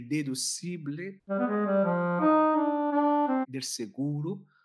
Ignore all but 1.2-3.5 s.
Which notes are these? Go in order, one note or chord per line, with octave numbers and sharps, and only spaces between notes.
G3
B3
G#3
G3
F3
D#4
D4
D4
C4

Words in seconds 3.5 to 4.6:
del seguro